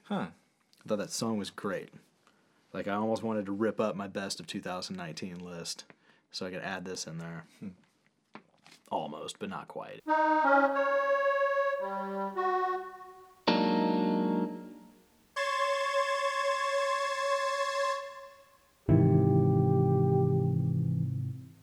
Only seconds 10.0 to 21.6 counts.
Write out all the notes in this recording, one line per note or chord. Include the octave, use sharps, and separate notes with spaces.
D#4
C#4
C#5
G3
F#4
F#3 G#3 A#3 D4 D#4
C#5 C6 G#6 A6 E7
G#2 C3 D#3 E3 E4 G4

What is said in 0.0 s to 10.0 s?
Huh. I thought that song was great. Like I almost wanted to rip up my best of 2019 list so I could add this in there. Hmm. Almost, but not quite.